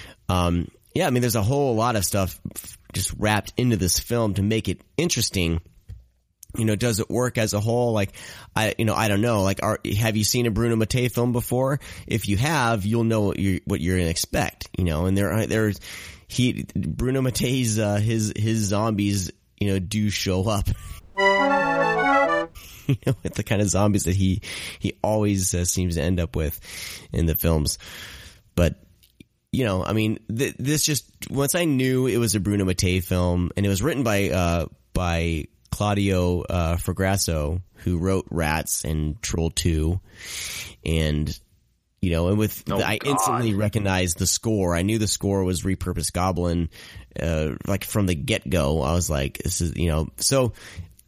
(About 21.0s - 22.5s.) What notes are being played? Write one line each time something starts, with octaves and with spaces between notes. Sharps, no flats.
G3 B5
C#4
A5
E3
A3 A5
F#5
C#4
E5
E3 D5